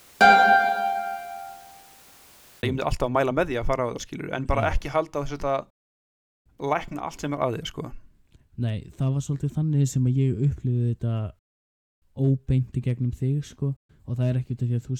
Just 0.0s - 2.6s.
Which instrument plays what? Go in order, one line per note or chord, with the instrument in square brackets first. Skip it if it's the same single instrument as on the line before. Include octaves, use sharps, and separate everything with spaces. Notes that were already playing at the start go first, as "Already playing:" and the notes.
[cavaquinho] F5 G5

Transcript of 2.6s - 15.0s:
ég myndi alltaf að mæla með því að fara á það skilur en bara ekki halda þess að lækna allt sem er að því sko Nei, það var svolítið þannig sem að ég upplifði þetta óbeint í gegnum þig sko og það er ekki út af því að þú